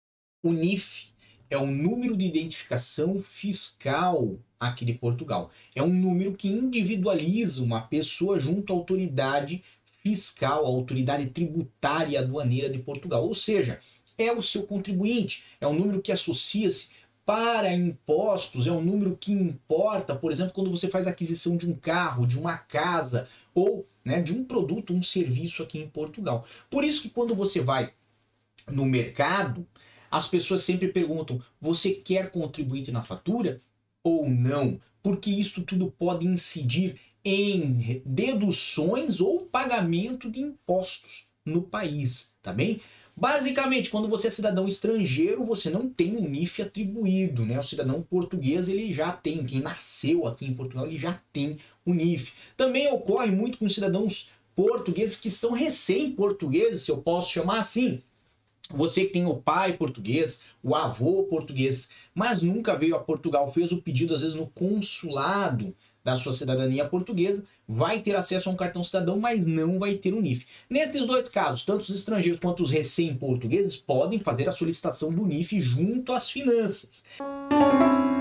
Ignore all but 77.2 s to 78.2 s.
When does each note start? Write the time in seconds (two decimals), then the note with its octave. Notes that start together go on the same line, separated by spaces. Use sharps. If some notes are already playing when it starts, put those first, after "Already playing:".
Already playing: C#4
77.51 D4
77.60 C#4
77.70 C4
77.80 E4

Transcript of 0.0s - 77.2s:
o NIF é o número de identificação fiscal aqui de Portugal. É um número que individualiza uma pessoa junto à autoridade fiscal, à autoridade tributária aduaneira de Portugal. Ou seja, é o seu contribuinte, é um número que associa-se para impostos, é um número que importa, por exemplo, quando você faz aquisição de um carro, de uma casa ou né, de um produto, um serviço aqui em Portugal. Por isso que quando você vai no mercado, as pessoas sempre perguntam: você quer contribuinte na fatura ou não? Porque isso tudo pode incidir em deduções ou pagamento de impostos no país, tá bem? Basicamente, quando você é cidadão estrangeiro, você não tem um NIF atribuído, né? O cidadão português, ele já tem, quem nasceu aqui em Portugal, ele já tem o NIF. Também ocorre muito com cidadãos portugueses que são recém-portugueses, se eu posso chamar assim. Você que tem o pai português, o avô português, mas nunca veio a Portugal, fez o pedido às vezes no consulado da sua cidadania portuguesa, vai ter acesso a um cartão cidadão, mas não vai ter um NIF. Nesses dois casos, tanto os estrangeiros quanto os recém-portugueses podem fazer a solicitação do NIF junto às finanças.